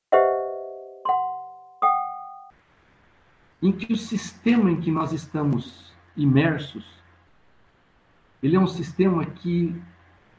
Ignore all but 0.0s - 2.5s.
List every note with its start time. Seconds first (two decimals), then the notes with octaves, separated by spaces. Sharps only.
0.12 G4 B4 C5 D#5 E5 F#5
1.05 F#5 C6
1.82 F#5 G5 D#6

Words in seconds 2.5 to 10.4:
em que o sistema em que nós estamos imersos, ele é um sistema que